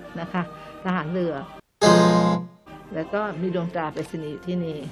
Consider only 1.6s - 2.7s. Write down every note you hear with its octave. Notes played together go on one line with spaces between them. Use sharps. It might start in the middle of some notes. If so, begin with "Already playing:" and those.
B1 F3 G#3 G#4